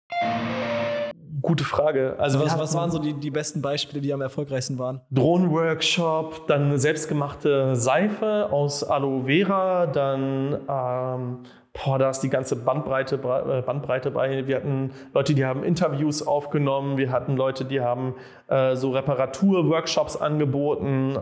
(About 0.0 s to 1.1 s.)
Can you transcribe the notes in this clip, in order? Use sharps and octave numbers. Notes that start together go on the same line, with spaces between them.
F5
A2 G3 A#3 D#5
C5
D5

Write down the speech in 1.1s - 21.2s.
Gute Frage. Also was, was waren so die, die besten Beispiele, die am erfolgreichsten waren? Drohnenworkshop, dann eine selbstgemachte Seife aus Aloe Vera, dann ähm, boah, da ist die ganze Bandbreite, äh, Bandbreite bei. Wir hatten Leute, die haben Interviews aufgenommen, wir hatten Leute, die haben äh, so Reparaturworkshops angeboten.